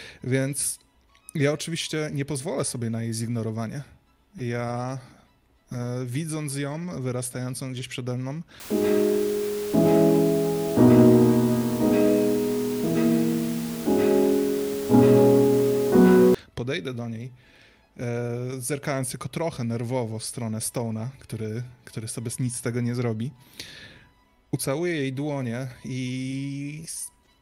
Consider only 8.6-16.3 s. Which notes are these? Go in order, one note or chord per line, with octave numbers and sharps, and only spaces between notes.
G#3 D#4 F#4
E3 G#3 C#4
B2 A#3 D#4 F#4
G#3 B3 D#4
E3 A#3 E4 G#4
G#3 C#4 F#4
B2 G#3 C#4
F#3 B3 F#4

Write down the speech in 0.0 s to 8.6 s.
Więc ja oczywiście nie pozwolę sobie na jej zignorowanie. Ja widząc ją wyrastającą gdzieś przede mną,